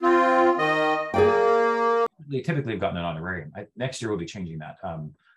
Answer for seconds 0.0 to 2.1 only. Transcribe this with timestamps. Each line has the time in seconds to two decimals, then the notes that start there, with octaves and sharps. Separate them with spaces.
0.01 C4 F4
0.58 D#3 D#5
1.14 A#3 G#4 D5 G5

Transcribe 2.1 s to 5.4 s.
they typically have gotten an honorarium. I, next year we'll be changing that. Um,